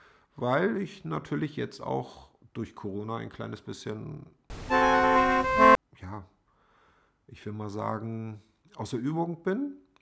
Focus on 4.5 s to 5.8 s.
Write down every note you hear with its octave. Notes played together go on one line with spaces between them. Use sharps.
C4 F#4 A4 A5
G#5
F#5
A4
C5
C5
C5
A3 C4